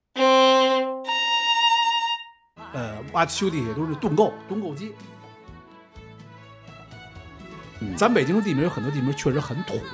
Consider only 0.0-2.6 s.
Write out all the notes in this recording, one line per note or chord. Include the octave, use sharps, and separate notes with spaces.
C4
A#5